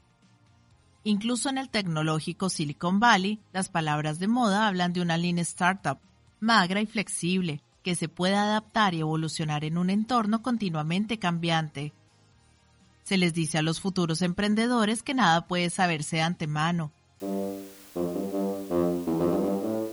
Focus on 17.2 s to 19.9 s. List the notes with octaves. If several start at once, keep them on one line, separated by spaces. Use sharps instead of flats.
G2
F2
G2
G2
F2
E2
F2
G2
G2
A2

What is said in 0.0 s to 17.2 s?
Incluso en el tecnológico Silicon Valley, las palabras de moda hablan de una lean startup, magra y flexible, que se puede adaptar y evolucionar en un entorno continuamente cambiante. Se les dice a los futuros emprendedores que nada puede saberse de antemano.